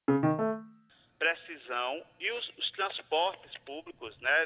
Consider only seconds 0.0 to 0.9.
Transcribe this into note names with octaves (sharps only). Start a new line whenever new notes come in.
C#3
D#3
A3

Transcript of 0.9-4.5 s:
precisão e os, os, transportes públicos, né?